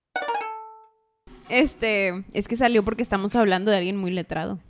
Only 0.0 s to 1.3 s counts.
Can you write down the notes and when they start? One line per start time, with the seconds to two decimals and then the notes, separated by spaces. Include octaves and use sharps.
0.16 F#5
0.22 D5
0.28 A#4
0.34 G#5
0.41 A4